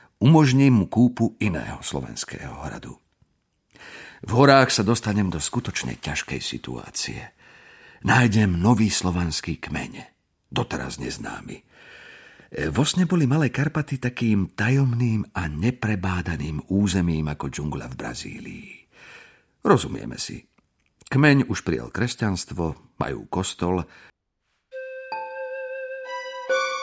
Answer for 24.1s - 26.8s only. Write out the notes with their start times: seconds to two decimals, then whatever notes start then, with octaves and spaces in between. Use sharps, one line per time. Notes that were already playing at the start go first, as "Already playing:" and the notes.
24.72 C5
25.12 A5
26.05 B5
26.50 C5 C#6 D6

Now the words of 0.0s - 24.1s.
umožním mu kúpu iného slovenského hradu. V horách sa dostanem do skutočne ťažkej situácie. Nájdem nový slovanský kmeň, doteraz neznámy. Vo sne boli Malé Karpaty takým tajomným a neprebádaným územím ako džungla v Brazílii. Rozumieme si, Kmeň už prijal kresťanstvo, majú kostol,